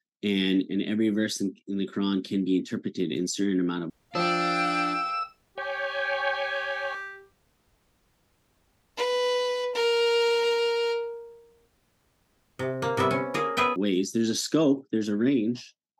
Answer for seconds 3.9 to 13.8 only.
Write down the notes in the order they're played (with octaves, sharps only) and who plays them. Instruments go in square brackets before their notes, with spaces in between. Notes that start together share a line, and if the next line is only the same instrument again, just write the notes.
[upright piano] F3 [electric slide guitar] D4 [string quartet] F5 G5 [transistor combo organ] E6
[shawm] G4 [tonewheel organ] C#5 G5 G#5
[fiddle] B4
A#4
[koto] C3
A#3
C3 G3 B3 E5
C#4
A#3 G#4 A#4
B3 G#4 B4 E5 G5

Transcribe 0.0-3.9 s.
And, and every verse in, in the Quran can be interpreted in certain amount of